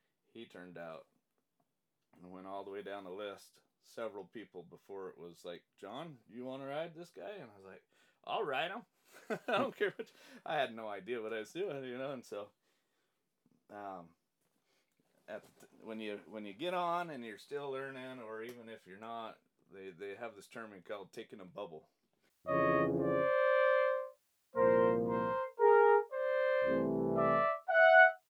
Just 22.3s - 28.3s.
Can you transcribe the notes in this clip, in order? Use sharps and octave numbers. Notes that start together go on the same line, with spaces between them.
F2 C#3 E3 C#5 D#5
C5 D5
C2 A#2 F3 A#3 A#4 C5
A#4 C5
G#4 A#4
C5 D5
C2 C3 E3 A3
D5 E5
E5 F#5